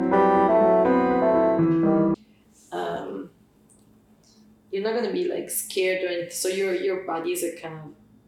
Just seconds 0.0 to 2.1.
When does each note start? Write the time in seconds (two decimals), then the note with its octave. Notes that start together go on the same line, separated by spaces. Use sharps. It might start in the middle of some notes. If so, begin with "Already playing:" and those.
Already playing: F#3 C4 E4
0.11 G3 B4
0.36 E4
0.48 A3
0.61 F#3
0.84 B3 C4
1.10 B4
1.21 A3
1.35 E4
1.59 E3
1.83 D#3 G3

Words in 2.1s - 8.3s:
Um, you're not gonna be like scared or anything. So your your body is a kind of